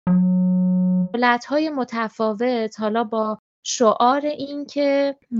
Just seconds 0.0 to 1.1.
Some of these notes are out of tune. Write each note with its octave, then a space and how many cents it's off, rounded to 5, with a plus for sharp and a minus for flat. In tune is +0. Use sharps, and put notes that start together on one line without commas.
F#3 -20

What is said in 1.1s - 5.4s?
های متفاوت حالا با شعار این که